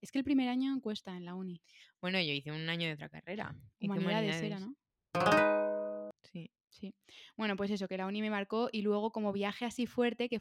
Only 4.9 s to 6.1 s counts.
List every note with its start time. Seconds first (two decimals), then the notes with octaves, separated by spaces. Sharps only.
5.15 F3
5.20 F#3
5.26 G#3
5.32 D#4
5.37 B4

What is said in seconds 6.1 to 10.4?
Sí. Sí. Bueno, pues eso, que la uni me marcó y luego como viaje así fuerte, que